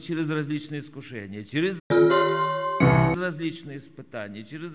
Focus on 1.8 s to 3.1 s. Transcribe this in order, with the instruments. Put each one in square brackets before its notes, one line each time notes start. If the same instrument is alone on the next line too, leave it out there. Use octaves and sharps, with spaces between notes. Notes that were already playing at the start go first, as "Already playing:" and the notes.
[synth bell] D#3 F4 F6
G4 C#5 C6
[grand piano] C2 E3 [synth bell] C#7